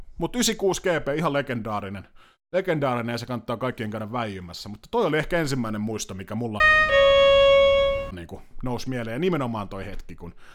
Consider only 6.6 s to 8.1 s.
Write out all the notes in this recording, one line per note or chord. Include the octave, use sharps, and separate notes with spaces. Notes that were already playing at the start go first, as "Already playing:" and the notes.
Already playing: D#5
C#5